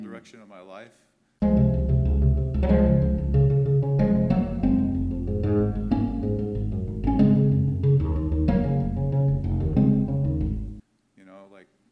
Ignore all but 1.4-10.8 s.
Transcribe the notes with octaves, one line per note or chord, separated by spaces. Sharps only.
C#2 F3 G#3
C3
C#2
C3
C#2
C3
C3
C#2
F#3
C#2 F3 G#3
C#3
C#2
C#2
C#3
C#3
C#3
C#3
F1 F3 G#3
C3
F1 F#3 A#3
F1
F1 G#3 C4
F1
F1
F2
G#2
G#2
G#1
G#1
G#2 A#3 C#4
G#1
G#2
G#2
G#1
F#2
G#1
G#1 C#4
C#3 G#3 C4
C#3
F#2
F#2
C#3
D#2
D#2
D#2
F1 F#3 A#3
C#3
F1
C#3
C#3
F1
F1
D#2
C#3 G#3 C4
F1
C#3
D#2
G#1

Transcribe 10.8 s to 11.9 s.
You know, like